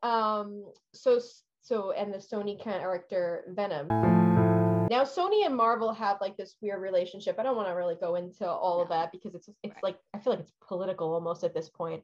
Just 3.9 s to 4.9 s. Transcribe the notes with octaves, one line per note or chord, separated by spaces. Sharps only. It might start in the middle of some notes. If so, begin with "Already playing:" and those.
Already playing: A2 G#5
F3 A3
A2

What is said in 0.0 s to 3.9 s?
um so so and the Sony character Venom.